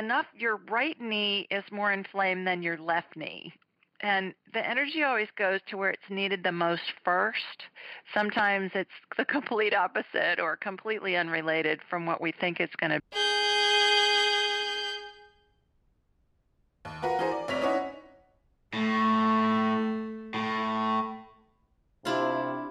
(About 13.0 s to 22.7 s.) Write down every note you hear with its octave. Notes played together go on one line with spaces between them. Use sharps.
G#4 G6
D#2
F4 F#4 A#4 B4 F#5
E3 F#4 G#4 A#4 C5
D5
F1 C3 C#5 D5 B6 F7
C#4 D#4 E4 C#5 F#5
A2 A3
A2
C3 D4 E4 F4